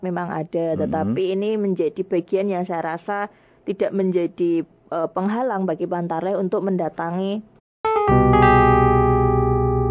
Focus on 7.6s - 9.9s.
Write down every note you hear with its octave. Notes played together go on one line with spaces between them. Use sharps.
A4
G#4
C2 B2 G4
G#4
G4